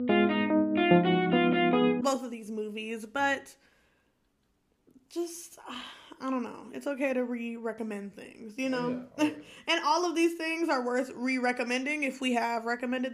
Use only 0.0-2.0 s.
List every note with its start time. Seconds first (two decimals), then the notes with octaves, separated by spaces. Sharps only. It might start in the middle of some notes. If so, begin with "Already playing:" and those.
Already playing: B3
0.09 G#3 F4
0.29 D#4
0.50 D#4
0.77 F4
0.91 F3
1.05 F#4
1.32 B3 F4
1.53 F4
1.73 B3 G#4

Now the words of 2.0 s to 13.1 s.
both of these movies, but just, uh, I don't know. It's okay to re recommend things, you know? Oh, yeah. and all of these things are worth re recommending if we have recommended